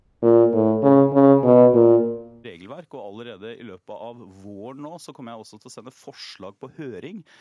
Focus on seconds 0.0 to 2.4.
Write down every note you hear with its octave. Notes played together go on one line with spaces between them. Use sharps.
A#2
A2
C#3
C#3
B2
A#2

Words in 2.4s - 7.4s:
regelverk. Og allerede i løpet av våren nå så kommer jeg også til å sende forslag på høring